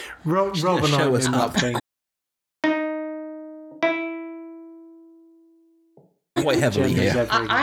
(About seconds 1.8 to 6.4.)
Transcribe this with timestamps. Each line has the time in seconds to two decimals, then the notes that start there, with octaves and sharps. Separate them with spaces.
2.64 D#4
3.83 E4